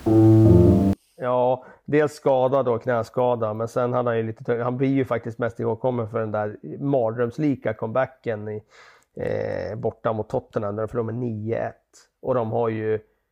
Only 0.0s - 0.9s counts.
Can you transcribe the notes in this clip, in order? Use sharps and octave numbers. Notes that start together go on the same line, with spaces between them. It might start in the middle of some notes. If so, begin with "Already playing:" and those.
A2
F2
G2